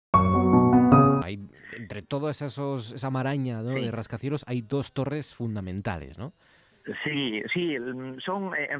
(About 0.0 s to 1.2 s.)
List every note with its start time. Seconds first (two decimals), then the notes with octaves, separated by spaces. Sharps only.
0.14 F#2 C#6
0.33 F#3 B3
0.53 B2
0.73 B3
0.92 C#3 D#6